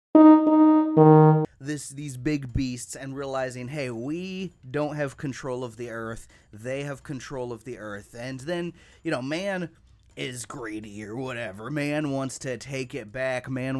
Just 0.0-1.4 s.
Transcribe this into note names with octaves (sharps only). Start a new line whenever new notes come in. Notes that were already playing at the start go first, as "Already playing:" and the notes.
D#4
D#4
D#3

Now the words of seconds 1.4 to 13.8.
this these big beasts and realizing, hey, we don't have control of the earth. They have control of the earth. And then, you know, man is greedy or whatever. Man wants to take it back. Man